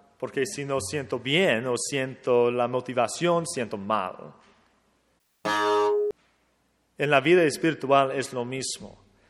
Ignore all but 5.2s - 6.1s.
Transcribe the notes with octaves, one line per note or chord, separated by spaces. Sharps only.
G#2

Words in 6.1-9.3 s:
En la vida espiritual es lo mismo.